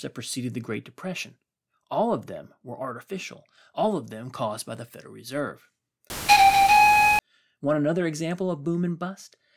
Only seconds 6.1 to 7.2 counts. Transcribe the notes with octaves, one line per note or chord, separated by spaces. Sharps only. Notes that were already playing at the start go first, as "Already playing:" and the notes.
G#5
G5
G5
G#5